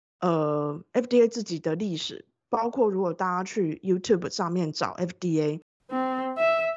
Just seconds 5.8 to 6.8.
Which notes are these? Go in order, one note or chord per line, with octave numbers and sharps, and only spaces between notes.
C4
E5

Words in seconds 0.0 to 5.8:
呃，FDA 自己的历史，包括如果大家去 YouTube 上面找 FDA，